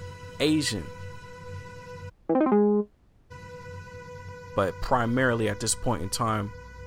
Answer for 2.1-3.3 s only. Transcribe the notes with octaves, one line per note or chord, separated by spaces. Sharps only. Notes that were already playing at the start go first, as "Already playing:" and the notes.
E3
C4
D#4
C4
G#3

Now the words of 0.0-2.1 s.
Asian.